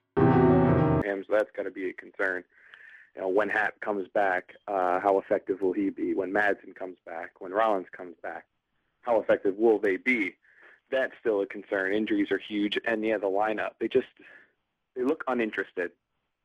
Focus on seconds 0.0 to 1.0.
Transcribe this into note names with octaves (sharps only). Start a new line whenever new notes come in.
E2 C3 E3 G4
F#4
C#4
F2 C3 D#3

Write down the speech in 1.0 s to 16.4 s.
him, so that's got to be a concern. You know, when Happ comes back, uh, how effective will he be? When Madson comes back, when Rollins comes back, how effective will they be? That's still a concern. Injuries are huge, and yeah, the lineup they just they look uninterested,